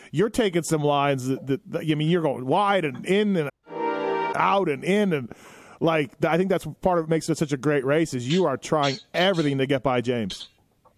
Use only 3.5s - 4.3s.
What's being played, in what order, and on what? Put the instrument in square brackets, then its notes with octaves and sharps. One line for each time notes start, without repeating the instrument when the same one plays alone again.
[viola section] E3 A3 D4 G4 A#4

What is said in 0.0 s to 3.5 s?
you're taking some lines that, that, that I mean, you're going wide and in and